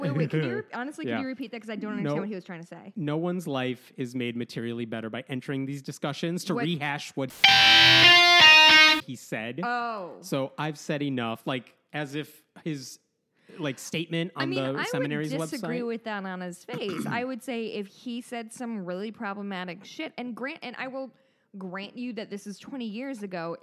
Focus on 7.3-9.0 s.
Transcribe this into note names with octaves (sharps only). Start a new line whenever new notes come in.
E4 G5
F4
D#4
D#4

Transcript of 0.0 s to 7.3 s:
Wait, wait. Can you re- honestly can Yeah. you repeat that because I don't understand No. what he was trying to say. No one's life is made materially better by entering these discussions to What- rehash what